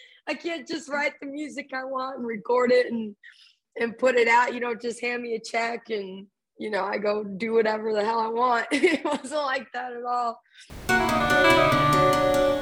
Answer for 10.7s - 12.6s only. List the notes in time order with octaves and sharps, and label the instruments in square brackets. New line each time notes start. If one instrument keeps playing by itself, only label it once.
[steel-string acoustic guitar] A#3 [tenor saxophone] F#4
[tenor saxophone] E4
[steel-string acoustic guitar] D3 [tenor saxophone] D#4
[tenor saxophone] D4
[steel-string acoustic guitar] F#3 [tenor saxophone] D4
[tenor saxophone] E4
[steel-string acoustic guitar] D3
[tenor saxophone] D#4
[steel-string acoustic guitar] D3 [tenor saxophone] D4
[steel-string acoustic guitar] F#3
F#3
C#4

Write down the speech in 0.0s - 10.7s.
I can't just write the music I want and record it and and put it out. You don't just hand me a check and you know I go do whatever the hell I want. it wasn't like that at all.